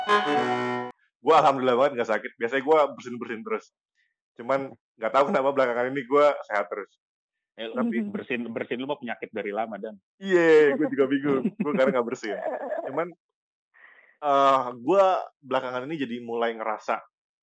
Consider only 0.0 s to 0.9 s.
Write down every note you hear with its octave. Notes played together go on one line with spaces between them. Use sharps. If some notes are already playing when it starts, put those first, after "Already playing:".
Already playing: F#5
G#3
D3
B2